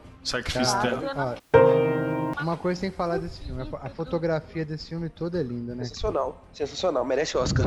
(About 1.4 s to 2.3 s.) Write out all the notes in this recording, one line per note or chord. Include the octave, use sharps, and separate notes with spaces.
E2 C3 D#3 A#4 C5